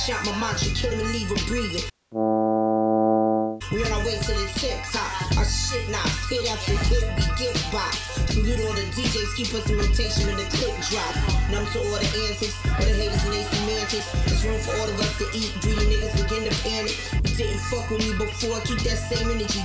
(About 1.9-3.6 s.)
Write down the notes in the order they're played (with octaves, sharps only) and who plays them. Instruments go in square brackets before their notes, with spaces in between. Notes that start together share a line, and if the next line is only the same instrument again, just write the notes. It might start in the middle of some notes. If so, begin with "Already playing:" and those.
[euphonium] A2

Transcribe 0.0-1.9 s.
Shot my mantra, kill him and leave him breathing.